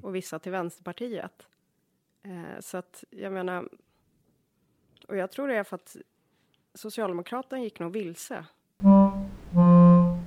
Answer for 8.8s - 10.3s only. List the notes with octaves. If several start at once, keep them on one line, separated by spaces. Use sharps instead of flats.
G3
F3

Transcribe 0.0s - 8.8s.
och vissa till Vänsterpartiet. Eh, så att jag menar. Och jag tror det är för att Socialdemokraterna gick nog vilse